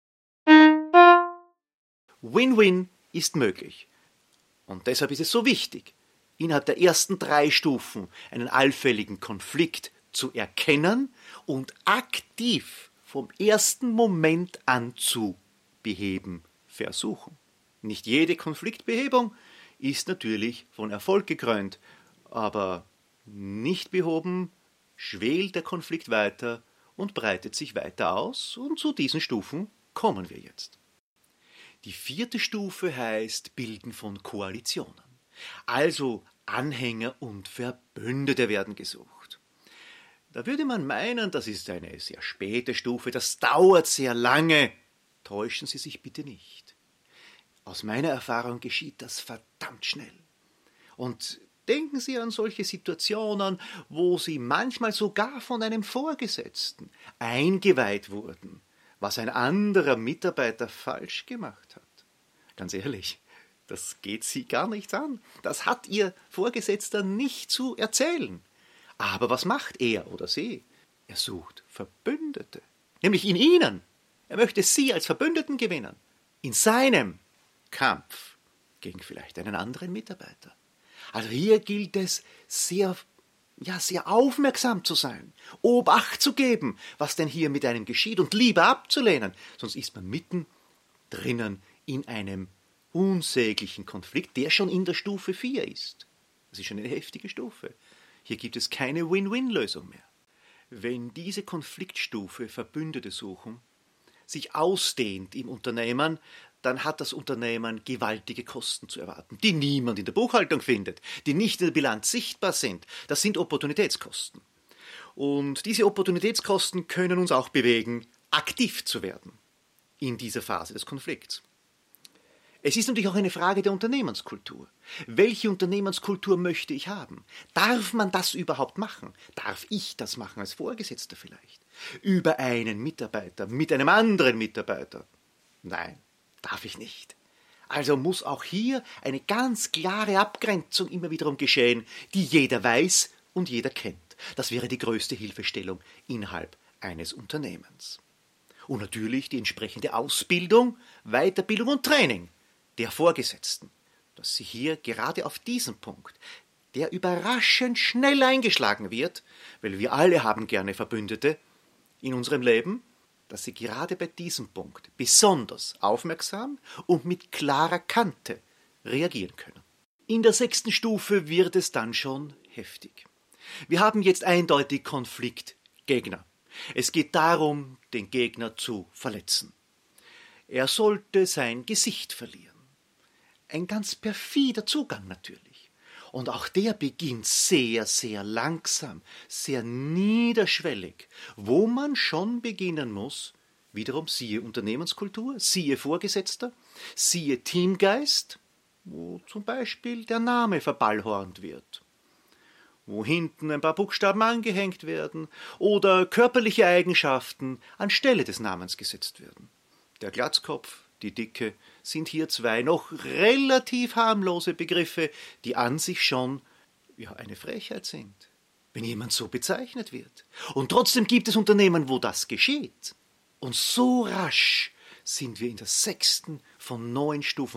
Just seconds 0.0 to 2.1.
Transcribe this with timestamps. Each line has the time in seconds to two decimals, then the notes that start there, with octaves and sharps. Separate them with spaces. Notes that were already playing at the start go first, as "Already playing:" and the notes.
0.48 D#4
0.94 F4